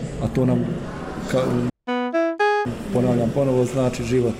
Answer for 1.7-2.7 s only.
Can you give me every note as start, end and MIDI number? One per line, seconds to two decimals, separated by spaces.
1.88 2.08 59
2.13 2.31 64
2.40 2.63 68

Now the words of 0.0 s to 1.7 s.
A to nam, ka,